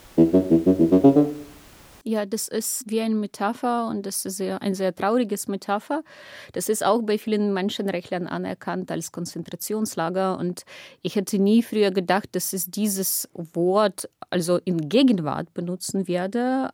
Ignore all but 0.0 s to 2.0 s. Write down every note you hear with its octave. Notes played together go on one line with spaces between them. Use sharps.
E2
F#2
E2
F#2
E2
F#2
C#3
D3